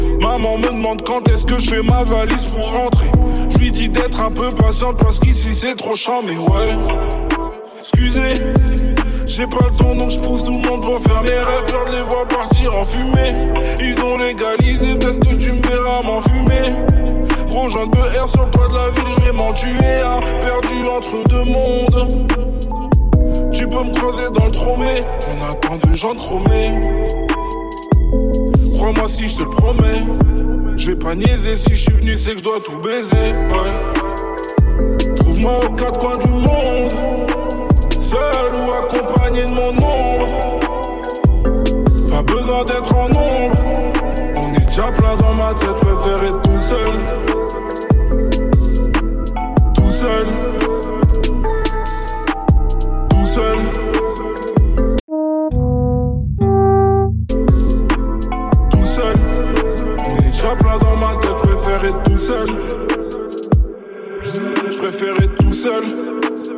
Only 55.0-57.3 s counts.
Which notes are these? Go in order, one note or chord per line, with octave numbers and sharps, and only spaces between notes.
D#4
G1 C#2 B3
E2 A2 A3 G4